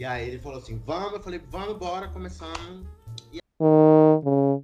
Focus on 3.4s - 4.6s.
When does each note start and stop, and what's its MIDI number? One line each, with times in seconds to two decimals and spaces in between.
3.61 4.15 51
4.24 4.53 49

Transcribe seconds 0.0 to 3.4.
aí ele falou assim, vamos, eu falei, vamos, bora, começamos. E